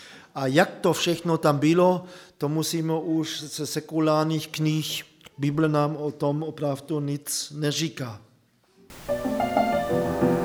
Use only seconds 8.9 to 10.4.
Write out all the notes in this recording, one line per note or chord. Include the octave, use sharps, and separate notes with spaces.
B2 D5
A3 C4
B2 F5
A3 C4 F5
E2 D5
C3 F3 B3
E2
C3 F3 B3